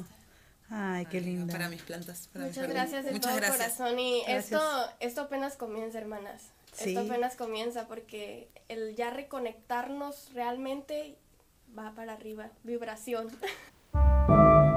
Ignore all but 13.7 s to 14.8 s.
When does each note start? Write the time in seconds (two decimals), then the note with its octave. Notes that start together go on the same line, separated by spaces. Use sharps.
13.94 C2 D4
14.28 G#1 D3 E5 D6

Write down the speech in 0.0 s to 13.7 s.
esto. Ay, qué linda. Para mis plantas. Para mi Muchas gracias de Muchas todo gracias. corazón y Gracias. esto esto apenas comienza, hermanas. Sí. Esto apenas comienza porque el ya reconectarnos realmente va para arriba, vibración.